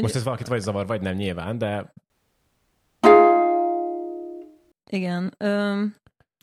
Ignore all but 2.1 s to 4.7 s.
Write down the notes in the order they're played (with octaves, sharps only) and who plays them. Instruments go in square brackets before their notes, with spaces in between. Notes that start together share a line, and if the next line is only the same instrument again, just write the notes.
[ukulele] D#4 F4 G#4 F5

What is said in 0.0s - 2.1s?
Most ez valakit vagy zavar, vagy nem nyilván, de...